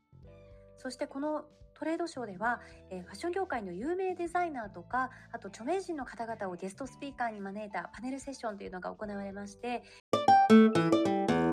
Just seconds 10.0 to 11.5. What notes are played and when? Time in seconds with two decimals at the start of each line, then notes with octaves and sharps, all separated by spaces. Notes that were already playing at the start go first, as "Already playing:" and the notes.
10.13 D5
10.28 G5
10.50 A3
10.75 E3
10.92 D5
11.05 G3
11.28 E2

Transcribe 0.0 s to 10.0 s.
そしてこのトレードショーでは、えー、ファッション業界の有名デザイナーとかあと著名人の方々をゲストスピーカーに招いたパネルセッションというのが行われまして、